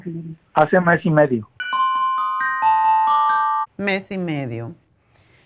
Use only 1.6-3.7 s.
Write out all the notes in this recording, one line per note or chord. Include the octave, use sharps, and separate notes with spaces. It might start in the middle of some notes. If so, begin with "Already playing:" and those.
Already playing: F#6 D7 F#7
C6
C6
D#6
G6 A#6
A5
A5
D6
G6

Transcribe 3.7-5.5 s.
Mes y medio.